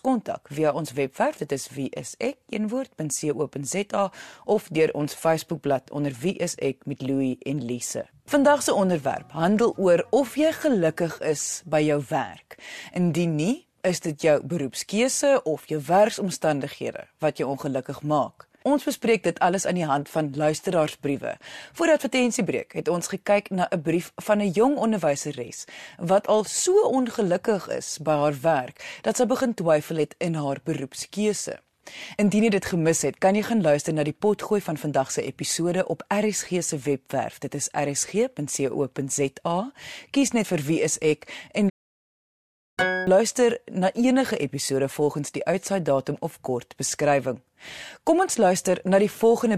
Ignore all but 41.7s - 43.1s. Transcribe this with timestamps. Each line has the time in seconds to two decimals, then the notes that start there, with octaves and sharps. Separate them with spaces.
42.79 F#3 F#5 G#6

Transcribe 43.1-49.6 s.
luister na enige episode volgens die uitsaai datum of kort beskrywing. Kom ons luister na die volgende